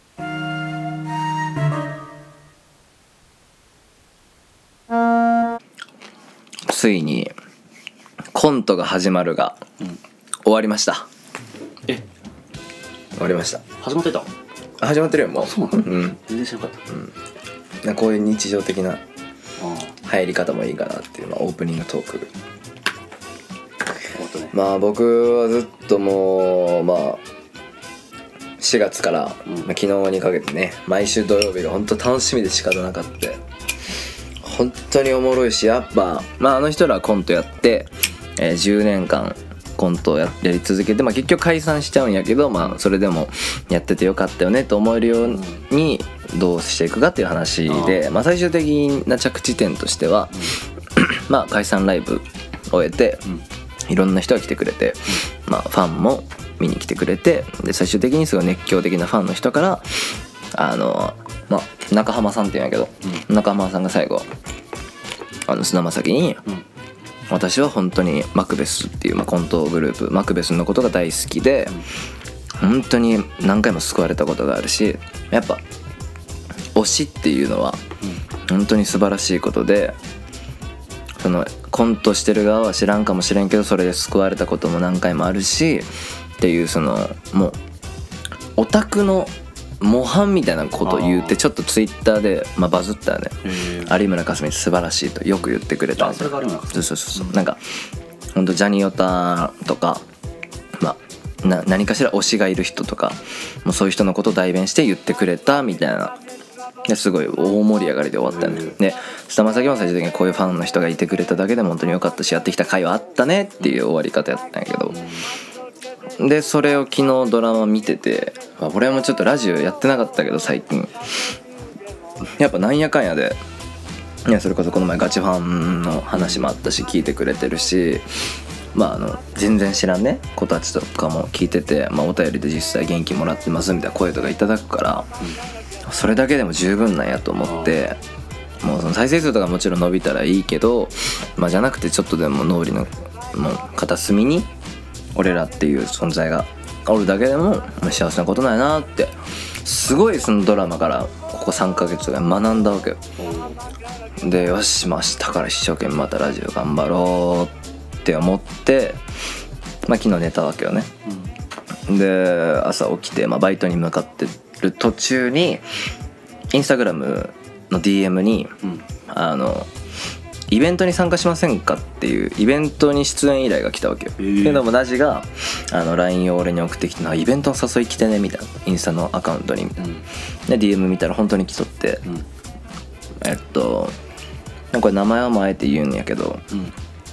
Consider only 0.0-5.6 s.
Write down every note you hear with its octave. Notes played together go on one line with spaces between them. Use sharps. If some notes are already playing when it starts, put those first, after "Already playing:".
D#3 F#3 F5
A#5
D3 F4 C#5 E5
D#4 D5
A#3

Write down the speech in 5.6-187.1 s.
ついにコントが始まるが。うん終わりました。え？終わりました。始まってた？あ始まってるよもう。そうなの？ん。全然知らなかった。なんかこういう日常的なあ入り方もいいかなっていう、まあ、オープニングトーク。あ終わったね。まあ僕はずっともうまあ 4月から、うん。まあ昨日にかけてね毎週土曜日が本当楽しみで仕方なかった。本当におもろいしやっぱまああの人らはコントやって、えー10年間 コントをややり続けて、まあ、結局解散しちゃうんやけど、まあ、それでもやっててよかったよねと思えるようにどうしていくかっていう話で、まあ、最終的な着地点としては、まあ解散ライブ終えて、うん。いろんな人が来てくれて、まあ、ファンも見に来てくれてで最終的にすごい熱狂的なファンの人からあの、まあ、中浜さんって言うんやけど、中浜さんが最後あの菅田将暉にうん「私は本当にマクベスっていう、まあ、コントグループマクベスのことが大好きで、本当に何回も救われたことがあるしやっぱ推しっていうのは本当に素晴らしいことでそのコントしてる側は知らんかもしれんけどそれで救われたことも何回もあるしっていうそのもうオタクの模範みたいなことを言ってちょっとツイッターで、まあ、バズったよね。有村架純素晴らしいとよく言ってくれた。あそれが有村架純。そうそうそうそう。なんかほんとジャニオタとかまあな何かしら推しがいる人とかもうそういう人のことを代弁して言ってくれたみたいな。ですごい大盛り上がりで終わったよね。うん。で菅田将暉も最終的にこういうファンの人がいてくれただけでも本当に良かったしやってきた回はあったねっていう終わり方やったんやけどでそれを昨日ドラマ見ててまあ俺もちょっとラジオやってなかったけど最近。やっぱなんやかんやでいやそれこそこの前ガチファンの話もあったし聞いてくれてるしまああの全然知らんね子たちとかも聞いてて、まあ、お便りで実際元気もらってますみたいな声とかいただくからそれだけでも十分なんやと思ってもうその再生数とかもちろん伸びたらいいけど、まあ、じゃなくてちょっとでも脳裏のもう片隅に俺らっていう存在がおるだけでもまあ幸せなことないなって すごいそのドラマからここ3ヶ月ぐらい学んだわけよ。でよしまあ明日から一生懸命またラジオ頑張ろうって思ってまあ昨日寝たわけよね。で朝起きて、まあ、バイトに向かってる途中にインスタグラム の DM にうん。あのイベントに参加しませんかっていうイベントに出演依頼が来たわけよ、へーっていうのもナジが あの LINE を俺に送ってきてなイベントの誘い来てねみたいな。インスタのアカウントにみたいな。で DM 見たら本当に来とって。うん。うんえっとこれ名前はもうあえて言うんやけどうん。